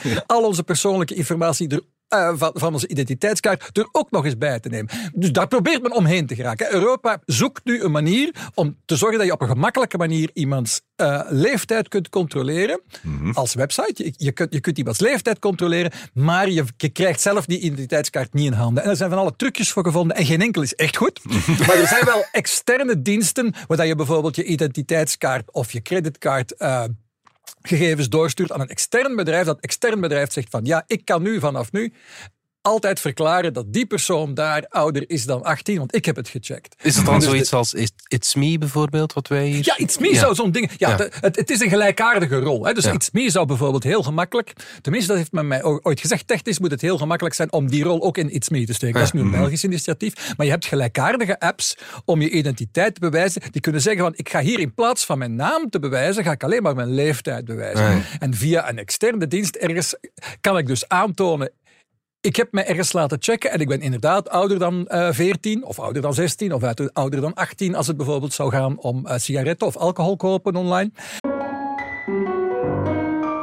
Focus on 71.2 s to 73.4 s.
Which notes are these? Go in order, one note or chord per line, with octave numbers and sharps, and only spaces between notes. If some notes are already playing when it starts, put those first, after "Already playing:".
C#4
G#5
B6
G3
F#4
B4
G1
D#4
D6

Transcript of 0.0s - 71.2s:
al onze persoonlijke informatie er eh, van, van onze identiteitskaart er ook nog eens bij te nemen. Dus daar probeert men omheen te geraken. Europa zoekt nu een manier om te zorgen dat je op een gemakkelijke manier iemands eh, leeftijd kunt controleren. Als website. Je, je, kunt, je kunt iemands leeftijd controleren, maar je, je krijgt zelf die identiteitskaart niet in handen. En er zijn van alle trucjes voor gevonden en geen enkel is echt goed. maar er zijn wel externe diensten waar je bijvoorbeeld je identiteitskaart of je creditcard eh, gegevens doorstuurt aan een extern bedrijf. Dat extern bedrijf zegt van ja, ik kan nu vanaf nu altijd verklaren dat die persoon daar ouder is dan 18, want ik heb het gecheckt. Is het dan Dus de- zoiets als It's- Me bijvoorbeeld, wat wij hier... ja, It's Me Ja. zou zo'n ding... Ja, Ja. de- het, het is een gelijkaardige rol. Hè? Dus Ja. It's Me zou bijvoorbeeld heel gemakkelijk... Tenminste, dat heeft men mij ooit gezegd. Technisch moet het heel gemakkelijk zijn om die rol ook in It's Me te steken. Dat is nu een Belgisch initiatief. Maar je hebt gelijkaardige apps om je identiteit te bewijzen. Die kunnen zeggen van, ik ga hier in plaats van mijn naam te bewijzen, ga ik alleen maar mijn leeftijd bewijzen. En via een externe dienst ergens kan ik dus aantonen ik heb me ergens laten checken en ik ben inderdaad ouder dan eh 14 of ouder dan 16 of ouder dan 18 als het bijvoorbeeld zou gaan om eh, sigaretten of alcohol kopen online.